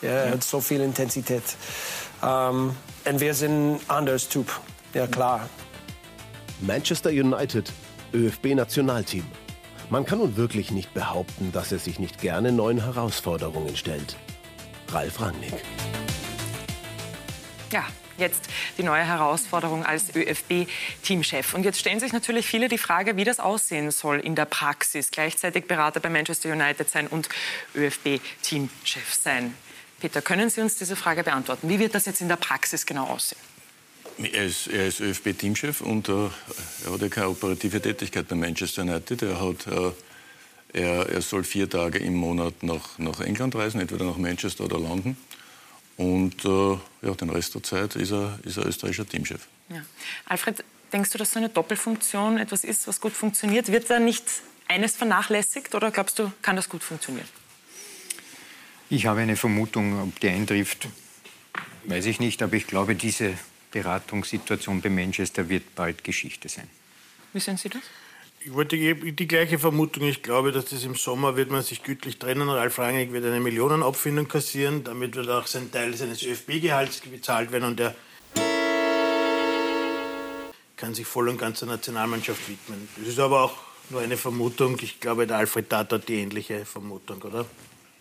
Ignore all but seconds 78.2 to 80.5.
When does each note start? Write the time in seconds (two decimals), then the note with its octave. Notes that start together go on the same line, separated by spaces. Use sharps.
78.36 C#4 E4 A4 A#4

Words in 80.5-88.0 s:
kann sich voll und ganz der Nationalmannschaft widmen. Das ist aber auch nur eine Vermutung. Ich glaube, der Alfred Tat hat die ähnliche Vermutung, oder?